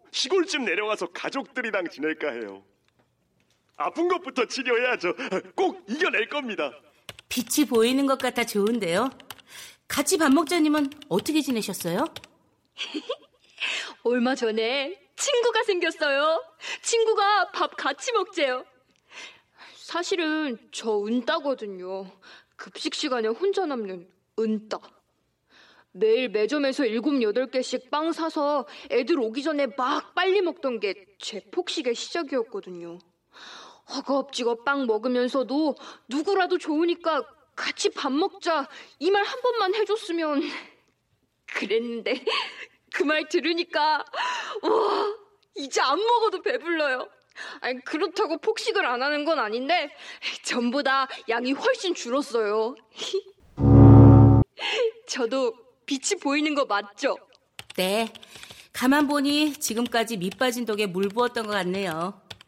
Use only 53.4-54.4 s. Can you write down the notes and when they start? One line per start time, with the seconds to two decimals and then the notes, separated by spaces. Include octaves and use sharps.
53.61 C#2 A2